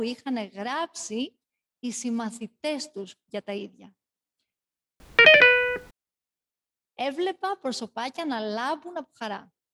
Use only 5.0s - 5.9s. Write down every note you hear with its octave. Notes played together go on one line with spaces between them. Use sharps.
A#4
D#5
D5
B4